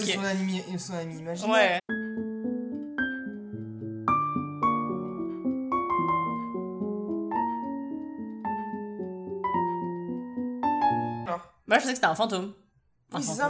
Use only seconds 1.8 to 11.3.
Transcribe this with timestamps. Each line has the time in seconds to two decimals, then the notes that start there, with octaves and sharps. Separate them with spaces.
1.89 A3 G#6
2.17 A3
2.44 B3
2.72 D4
2.98 C4 G6
3.26 G#3
3.53 A2
3.81 A2
4.08 D3 D6
4.36 D3
4.62 A#3 C#6
4.89 F#3
5.17 E4
5.45 C4
5.72 F4 C#6
5.90 C6
5.99 E3
6.08 C6
6.26 A#3
6.54 F#3
6.80 G#3
7.08 E4
7.31 A5
7.35 A#3 A#5
7.63 C#4
7.91 D#4
8.18 A3
8.45 G#3 A5
8.73 G#3
8.99 F#3
9.27 G4
9.44 B5
9.54 F3 A#5
9.82 F3
10.08 B3
10.36 B3
10.63 D4 A5
10.81 G#5
10.90 A#2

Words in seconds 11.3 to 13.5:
genre. Moi, je pensais que c'était un fantôme. Un Oui, c'est ça.